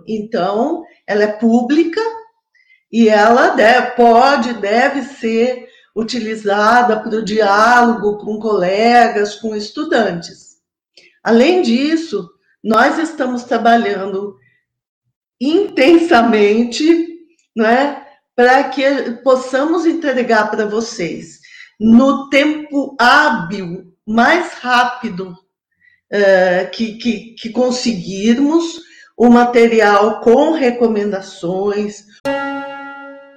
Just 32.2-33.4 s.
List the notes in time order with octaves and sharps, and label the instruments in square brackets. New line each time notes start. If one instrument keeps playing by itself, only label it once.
[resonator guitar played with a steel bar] C#4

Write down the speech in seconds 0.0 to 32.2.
Então, ela é pública e ela deve, pode, deve ser utilizada para o diálogo com colegas, com estudantes. Além disso, nós estamos trabalhando intensamente, não é, para que possamos entregar para vocês no tempo hábil, mais rápido uh, que, que, que conseguirmos, o material com recomendações,